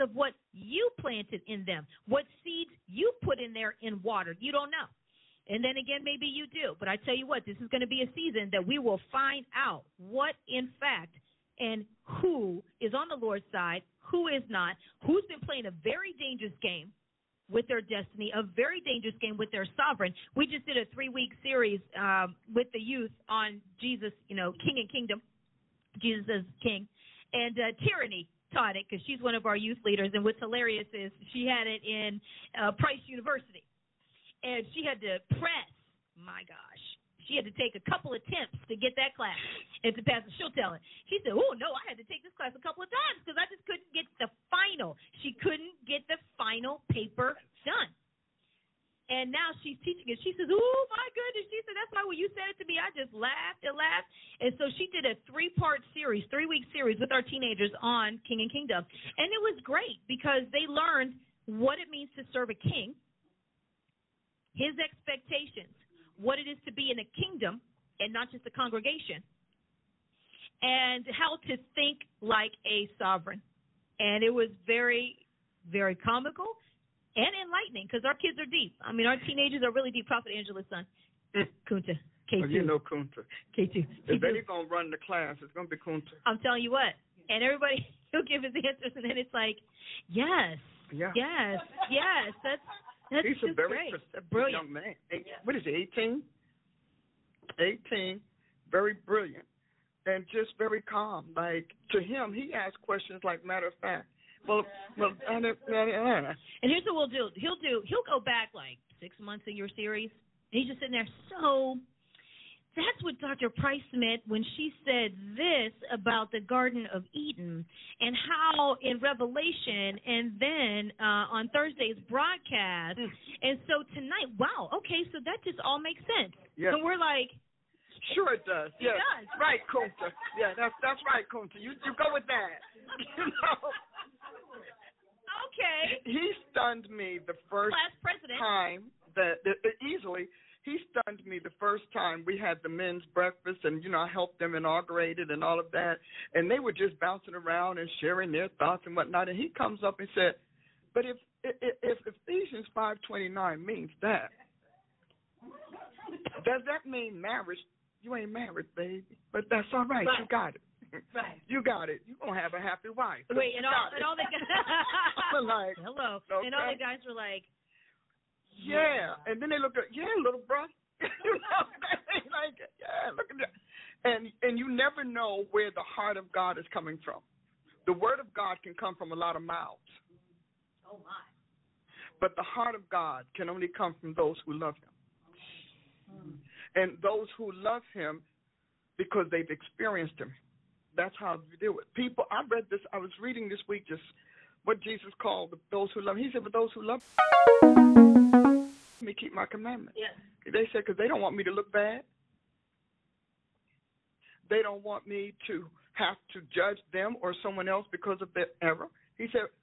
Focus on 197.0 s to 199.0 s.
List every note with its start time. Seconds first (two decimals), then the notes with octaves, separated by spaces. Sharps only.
197.18 D#5 F#5
197.32 C#5 F5
197.47 A#4 C#5
197.62 B3 D#4
197.76 B3 D#4
197.96 A#3 C#4
198.16 B3
198.33 B3
198.45 C#4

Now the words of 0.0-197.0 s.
of what you planted in them, what seeds you put in there in water. You don't know. And then again, maybe you do. But I tell you what, this is going to be a season that we will find out what, in fact, and who is on the Lord's side, who is not, who's been playing a very dangerous game, with their destiny, a very dangerous game with their sovereign. We just did a three-week series um, with the youth on Jesus, you know, King and Kingdom, Jesus as King, and uh, tyranny taught it because she's one of our youth leaders. And what's hilarious is she had it in uh, Price University, and she had to press. My gosh, she had to take a couple attempts to get that class and to pass it. She'll tell it. She said, oh, no, I had to take this class a couple of times because I just couldn't get the final. She couldn't get the final paper done. And now she's teaching it. She says, oh, my goodness. She said, that's why when you said it to me, I just laughed and laughed. And so she did a three-part series, three-week series with our teenagers on King and Kingdom. And it was great because they learned what it means to serve a king, his expectations, what it is to be in a kingdom and not just a congregation, and how to think like a sovereign. And it was very, very comical and enlightening because our kids are deep. I mean, our teenagers are really deep. Prophet Angela's son, mm. Kunta. K2. Well, you know Kunta. K2. If they're going to run the class, it's going to be Kunta. I'm telling you what. And everybody, he'll give his answers, and then it's like, yes, yeah. yes, yes. That's that's He's a very great. perceptive brilliant. young man. Eight, what is he, 18? 18, very brilliant, and just very calm. Like, to him, he asks questions like matter of fact. Well, well, and, it, and here's what we'll do. He'll do. He'll go back like six months in your series. And he's just sitting there so that's what Dr. Price meant when she said this about the Garden of Eden and how in Revelation and then uh, on Thursday's broadcast. Mm. And so tonight, wow, okay, so that just all makes sense. Yes. So we're like, Sure it does. It does. Right, Kunta. Yeah, that's that's right, Kunta. You you go with that. you know? Okay. He stunned me the first time that, that easily he stunned me the first time we had the men's breakfast and you know I helped them inaugurate it and all of that and they were just bouncing around and sharing their thoughts and whatnot and he comes up and said, but if if, if Ephesians five twenty nine means that, does that mean marriage? You ain't married, baby, but that's all right. right. You got it. Right. You got it. You're going to have a happy wife. Wait, and all, and all the guys, like, hello, okay. and all the guys were like, yeah. And then they look at, yeah, little bro. you know, like, yeah, look at that. And and you never know where the heart of God is coming from. The word of God can come from a lot of mouths. Oh my. But the heart of God can only come from those who love him. Mm. And those who love him because they've experienced him. That's how you do it. People, I read this, I was reading this week just what Jesus called those who love. Him. He said, "But those who love